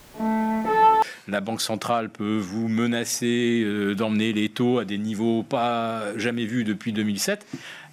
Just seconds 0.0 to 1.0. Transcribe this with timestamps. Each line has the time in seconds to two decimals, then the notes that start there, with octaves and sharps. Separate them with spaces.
0.17 A3
0.68 A4